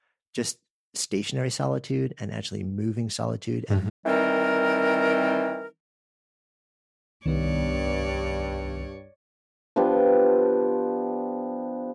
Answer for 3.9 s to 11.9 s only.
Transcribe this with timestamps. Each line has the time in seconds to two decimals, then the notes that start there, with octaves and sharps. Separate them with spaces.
4.06 D#3 E3 G3 C4 A#4
7.26 C2 G2 D#3 B3 C#5 D5
9.76 F3 B3 D4 G4